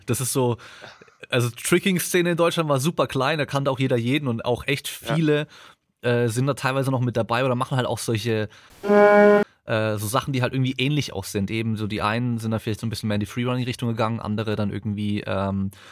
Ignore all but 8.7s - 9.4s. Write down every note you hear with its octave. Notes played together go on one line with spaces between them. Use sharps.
G#3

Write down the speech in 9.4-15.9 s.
äh, so Sachen, die halt irgendwie ähnlich auch sind. Eben so die einen sind da vielleicht so ein bisschen mehr in die Freerunning-Richtung gegangen, andere dann irgendwie ähm,